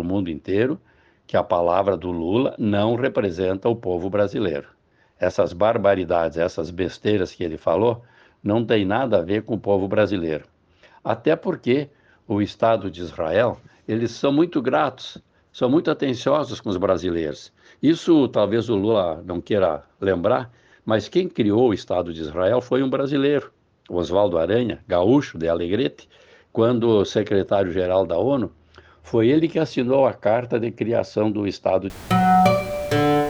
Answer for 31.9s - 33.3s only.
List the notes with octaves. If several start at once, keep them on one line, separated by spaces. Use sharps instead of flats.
F#3
D5
D3